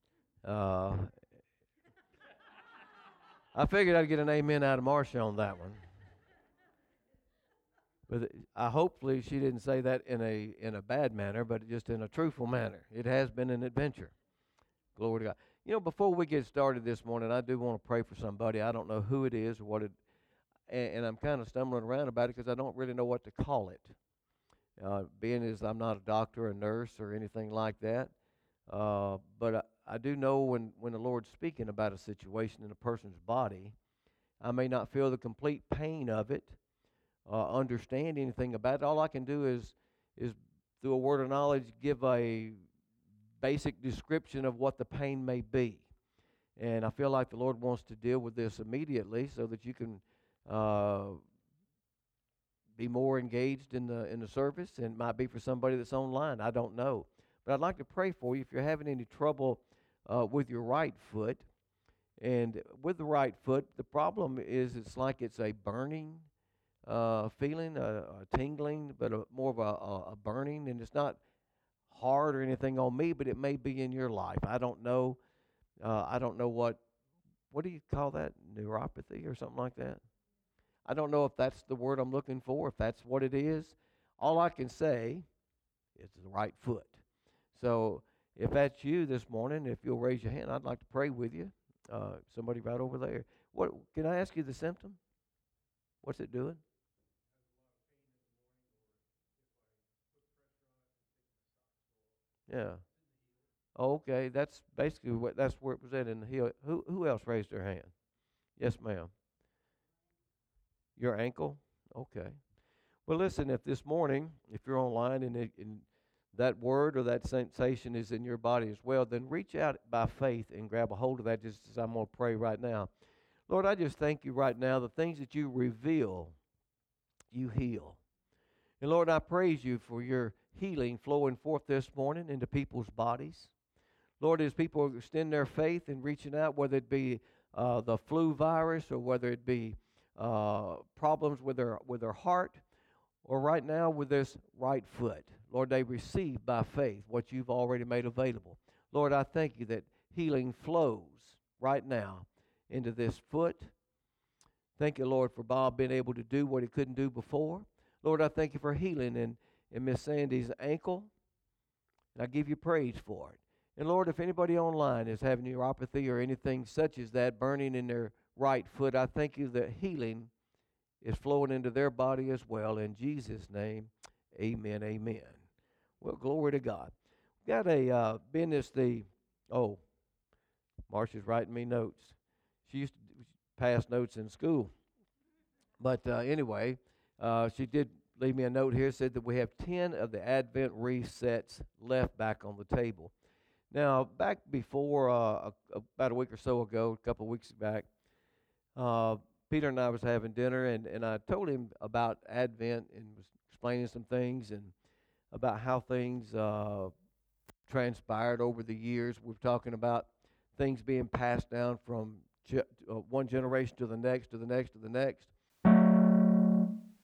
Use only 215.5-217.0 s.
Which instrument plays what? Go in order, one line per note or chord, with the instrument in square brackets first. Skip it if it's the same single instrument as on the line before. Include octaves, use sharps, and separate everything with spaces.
[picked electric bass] F#3 A3